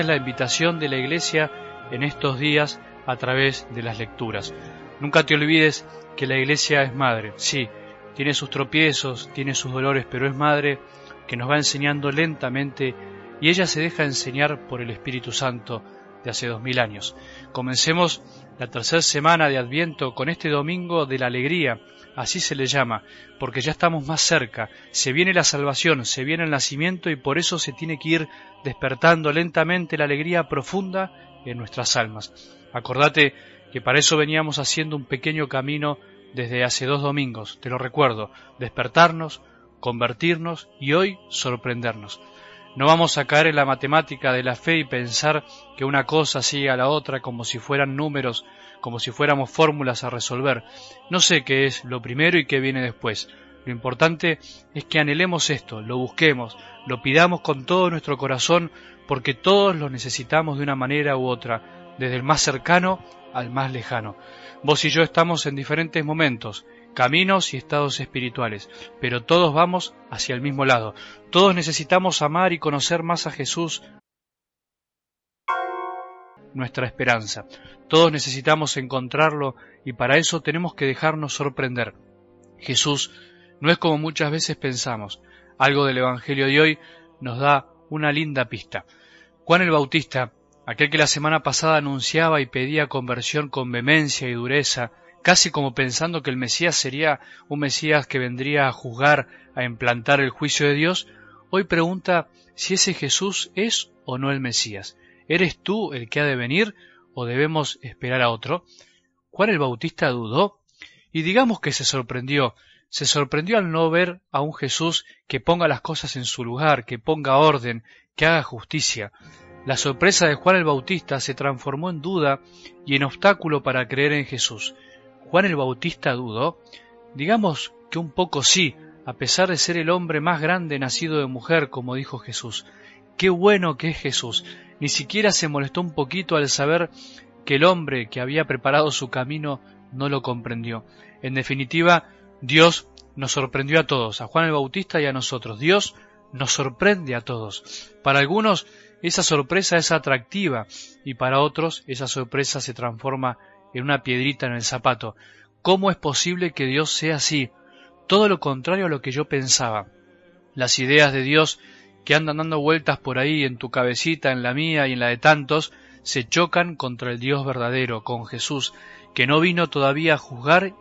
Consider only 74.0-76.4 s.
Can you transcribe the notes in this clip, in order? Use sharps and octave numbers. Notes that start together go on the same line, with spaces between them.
F4 F#4 A#4 C5 C#6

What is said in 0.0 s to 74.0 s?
la invitación de la Iglesia en estos días a través de las lecturas. Nunca te olvides que la Iglesia es madre, sí, tiene sus tropiezos, tiene sus dolores, pero es madre que nos va enseñando lentamente y ella se deja enseñar por el Espíritu Santo de hace dos mil años. Comencemos la tercera semana de Adviento con este domingo de la alegría, así se le llama, porque ya estamos más cerca, se viene la salvación, se viene el nacimiento y por eso se tiene que ir despertando lentamente la alegría profunda en nuestras almas. Acordate que para eso veníamos haciendo un pequeño camino desde hace dos domingos, te lo recuerdo, despertarnos, convertirnos y hoy sorprendernos. No vamos a caer en la matemática de la fe y pensar que una cosa sigue a la otra como si fueran números, como si fuéramos fórmulas a resolver. No sé qué es lo primero y qué viene después. Lo importante es que anhelemos esto, lo busquemos, lo pidamos con todo nuestro corazón, porque todos lo necesitamos de una manera u otra, desde el más cercano al más lejano. Vos y yo estamos en diferentes momentos, caminos y estados espirituales, pero todos vamos hacia el mismo lado. Todos necesitamos amar y conocer más a Jesús,